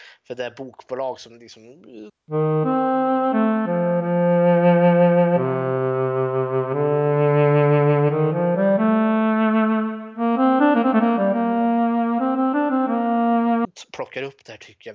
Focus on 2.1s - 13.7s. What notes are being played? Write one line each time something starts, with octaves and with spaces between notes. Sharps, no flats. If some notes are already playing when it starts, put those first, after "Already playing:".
D#3
C4
A3
F3
F3
C3
D3
D#3
F3
G3
A3
A#3
C4
D4
A#3
C4
A3
A#3
G3
A#3
C4
C4
D4
C4
A#3